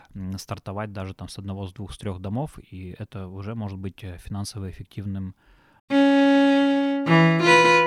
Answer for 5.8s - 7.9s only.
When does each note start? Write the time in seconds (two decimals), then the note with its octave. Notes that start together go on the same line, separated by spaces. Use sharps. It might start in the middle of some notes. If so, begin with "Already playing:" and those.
5.92 C#4
7.07 E3
7.43 F4 B4